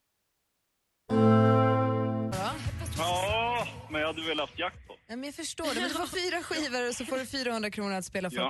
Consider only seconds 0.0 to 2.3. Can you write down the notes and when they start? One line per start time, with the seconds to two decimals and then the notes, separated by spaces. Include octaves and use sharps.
1.10 A2 C4 A4